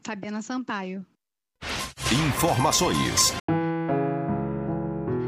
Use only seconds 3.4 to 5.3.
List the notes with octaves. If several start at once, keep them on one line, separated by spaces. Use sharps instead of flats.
E3
C#3
C#2
E3
B2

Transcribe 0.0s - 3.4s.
Fabiana Sampaio. Informações,